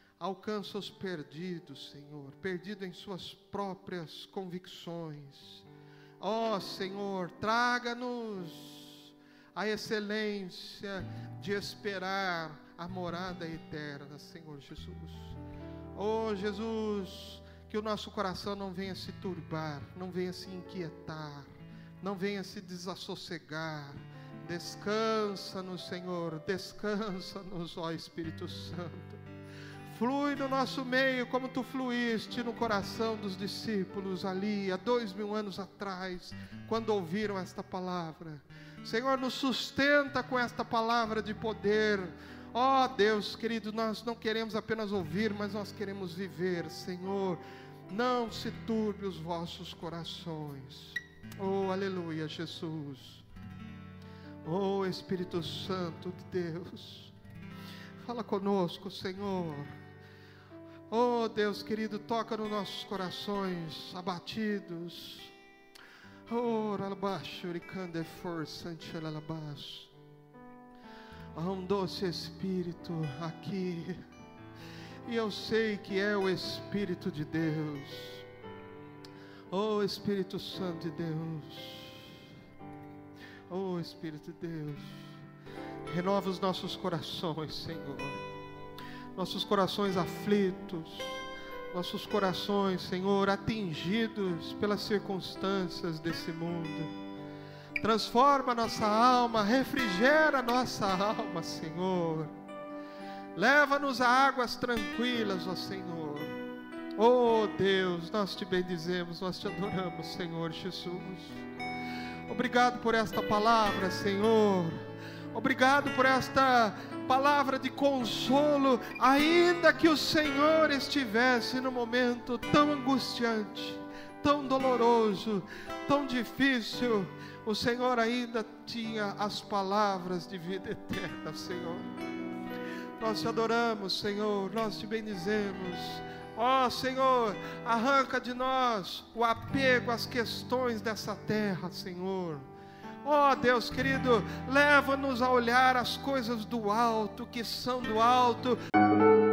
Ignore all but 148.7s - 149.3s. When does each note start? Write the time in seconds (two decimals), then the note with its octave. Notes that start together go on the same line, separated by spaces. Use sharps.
148.74 G#2 F#5
148.91 G#3
149.00 A4